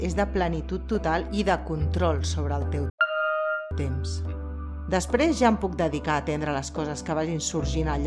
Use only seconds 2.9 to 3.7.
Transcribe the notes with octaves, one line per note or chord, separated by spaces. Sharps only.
D#5 F6